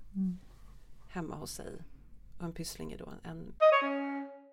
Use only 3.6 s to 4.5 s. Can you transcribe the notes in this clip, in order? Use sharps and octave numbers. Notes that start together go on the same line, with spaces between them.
D#5
C#5
C#4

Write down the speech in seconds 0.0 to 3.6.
Mm. hemma hos sig. Och en pyssling är då en, en